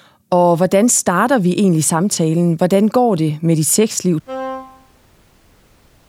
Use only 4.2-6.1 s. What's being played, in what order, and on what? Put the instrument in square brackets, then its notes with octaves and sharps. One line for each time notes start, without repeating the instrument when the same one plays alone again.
[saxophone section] C4